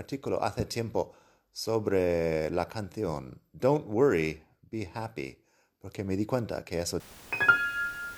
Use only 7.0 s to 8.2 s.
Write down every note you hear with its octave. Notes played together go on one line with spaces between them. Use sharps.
D#7
G#6
F6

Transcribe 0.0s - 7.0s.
artículo hace tiempo sobre la canción Don't Worry, Be Happy, porque me di cuenta que eso